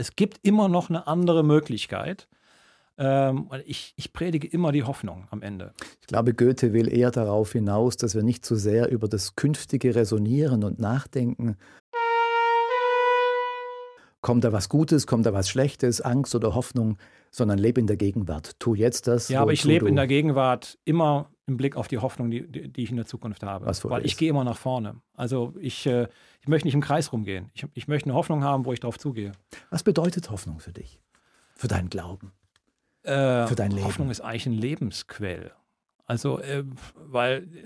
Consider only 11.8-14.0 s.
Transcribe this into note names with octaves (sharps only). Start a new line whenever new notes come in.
A#4
B4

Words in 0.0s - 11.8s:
Es gibt immer noch eine andere Möglichkeit. Ähm, ich, ich predige immer die Hoffnung am Ende. Ich glaube, Goethe will eher darauf hinaus, dass wir nicht zu sehr über das Künftige resonieren und nachdenken,